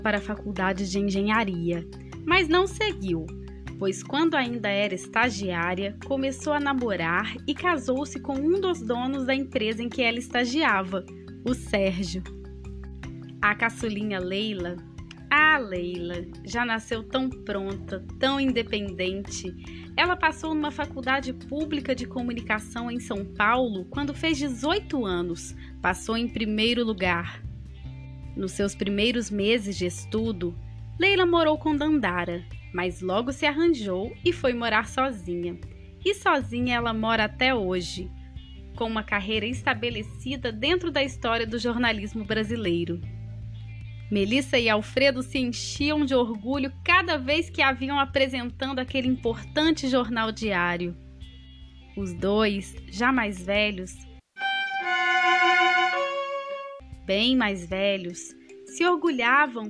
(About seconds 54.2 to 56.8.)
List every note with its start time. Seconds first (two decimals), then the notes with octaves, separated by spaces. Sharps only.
54.38 G5
54.83 F4 F#5
55.95 C#5